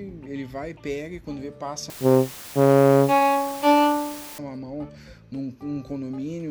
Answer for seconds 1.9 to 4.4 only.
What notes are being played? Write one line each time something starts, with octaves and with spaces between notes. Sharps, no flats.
C3
C#3
C#4
D4